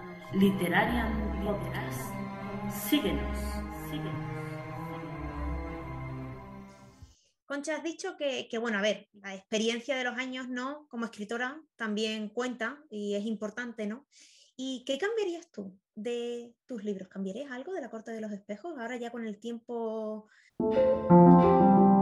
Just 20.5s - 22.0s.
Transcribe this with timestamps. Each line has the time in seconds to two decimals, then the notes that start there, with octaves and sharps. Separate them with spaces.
20.60 A3
20.76 C5
20.93 C5
21.10 F3
21.26 C4
21.43 G4
21.60 G3
21.77 G3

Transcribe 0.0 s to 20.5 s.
Literarian Podcast. Síguenos, síguenos. Concha, has dicho que, que, bueno, a ver, la experiencia de los años, ¿no? Como escritora también cuenta y es importante, ¿no? ¿Y qué cambiarías tú de tus libros? ¿Cambiarías algo de la corte de los espejos ahora ya con el tiempo,